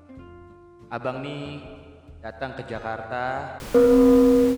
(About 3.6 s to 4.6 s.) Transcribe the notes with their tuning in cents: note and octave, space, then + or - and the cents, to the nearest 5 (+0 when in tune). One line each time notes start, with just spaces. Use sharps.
C4 +0 B4 -40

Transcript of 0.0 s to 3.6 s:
abang nih datang ke Jakarta